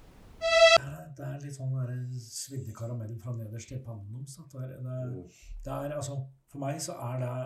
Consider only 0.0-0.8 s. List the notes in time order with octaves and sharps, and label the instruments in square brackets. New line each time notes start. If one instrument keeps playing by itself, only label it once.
[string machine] E5